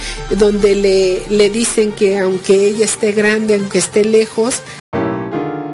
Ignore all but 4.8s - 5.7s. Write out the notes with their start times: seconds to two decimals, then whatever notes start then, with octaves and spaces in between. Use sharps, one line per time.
4.93 B1 A2 A#3 C#4 E4 G4
5.31 D3 D#3 F4 G#4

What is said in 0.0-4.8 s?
donde le, le dicen que aunque ella esté grande, aunque esté lejos,